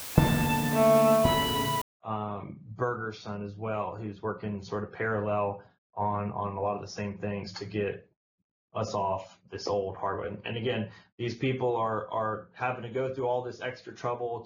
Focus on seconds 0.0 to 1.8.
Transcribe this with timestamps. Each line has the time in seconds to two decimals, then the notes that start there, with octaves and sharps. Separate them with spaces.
0.17 D3 A#3 B3 A5
0.73 A3
1.24 A2 C#3 B3 B5